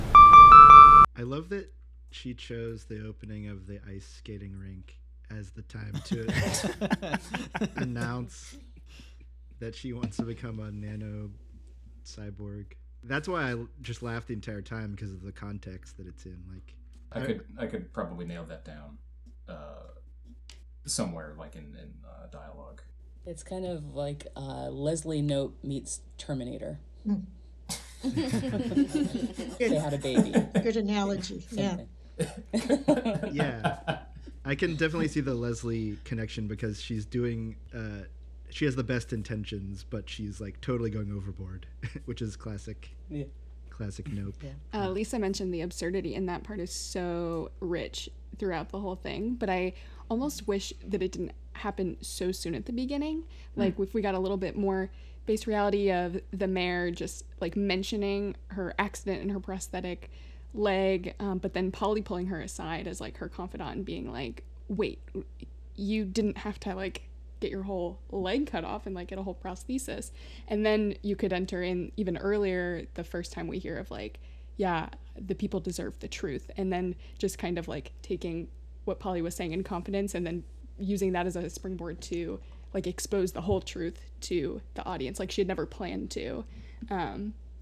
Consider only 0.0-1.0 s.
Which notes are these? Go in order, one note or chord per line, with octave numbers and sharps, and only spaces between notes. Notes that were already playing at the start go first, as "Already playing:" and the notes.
D6
D6
E6
D6